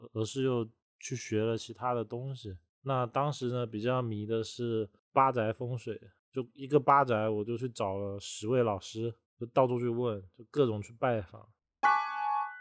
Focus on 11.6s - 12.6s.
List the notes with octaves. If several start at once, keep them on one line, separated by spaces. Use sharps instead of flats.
G#5 A5 C#6 D6 F#6 B6